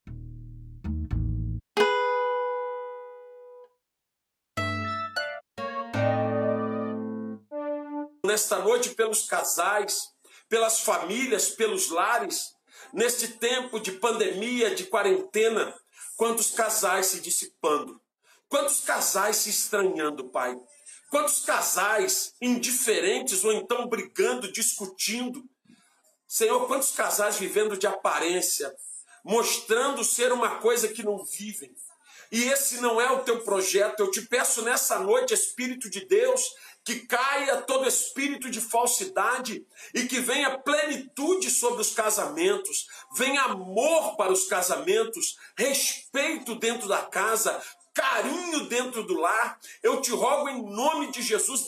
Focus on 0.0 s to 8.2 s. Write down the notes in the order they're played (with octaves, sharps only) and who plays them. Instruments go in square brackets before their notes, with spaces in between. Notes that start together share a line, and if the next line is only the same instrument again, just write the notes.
[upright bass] D#1
D#2 A3
A1 D#2
[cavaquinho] G#4 B4
[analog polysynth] G2 A3 E7 [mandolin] E5
[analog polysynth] E6 A6
[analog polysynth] D5 E5 F5 [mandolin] F#6
[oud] A#3 [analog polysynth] C#5
[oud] A2 C4 D#4 [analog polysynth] D5 D#5
[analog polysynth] D4